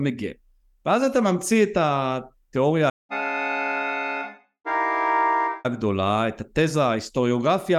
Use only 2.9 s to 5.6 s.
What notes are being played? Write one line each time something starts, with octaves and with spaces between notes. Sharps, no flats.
G#3 C#4 F5 F#5 A5 D#6
D#4 E4 G4 A#4 F5